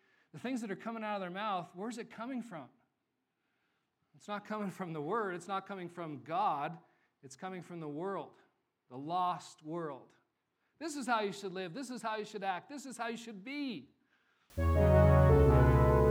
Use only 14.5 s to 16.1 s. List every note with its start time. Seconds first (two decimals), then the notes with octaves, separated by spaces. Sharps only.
14.57 E2 C#5
14.75 C#3 F#3 D#5
14.93 E2 F#4
15.11 C#3 F#3
15.28 C#2 A4
15.46 B2 G#3
15.55 B4
15.65 C#2 A4
15.83 B2 G#3